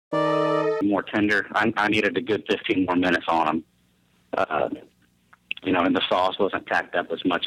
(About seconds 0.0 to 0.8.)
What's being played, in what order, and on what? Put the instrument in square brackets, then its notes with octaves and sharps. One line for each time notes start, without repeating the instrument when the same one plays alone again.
[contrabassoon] D#3 [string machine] A4 D#5 [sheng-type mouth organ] D5